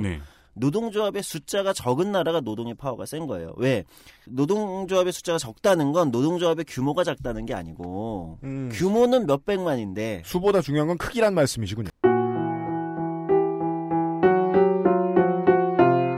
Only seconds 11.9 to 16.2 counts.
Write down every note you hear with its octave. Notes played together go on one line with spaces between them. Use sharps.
A#2 F#4
E3
E3
E3
E3 G4
E3
E3
F#3 F#4
F#3 G4
F#3 F4
F3 F#4
F3 F#4
C3 F4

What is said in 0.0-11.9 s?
네. 노동조합의 숫자가 적은 나라가 노동의 파워가 센 거예요. 왜? 노동조합의 숫자가 적다는 건 노동조합의 규모가 작다는 게 아니고 음. 규모는 몇백만인데 수보다 중요한 건 크기란 말씀이시군요.